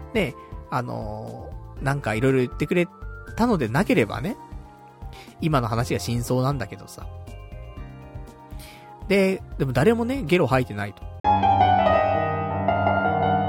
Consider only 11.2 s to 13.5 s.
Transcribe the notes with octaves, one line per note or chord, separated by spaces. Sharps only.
G2 G#5
G2 G5
G2 F#5
G2 E5
D#5
G2 E5
D#3
G2
G2
G2 F5
G2 F5
D#3 F#5
G2 F#5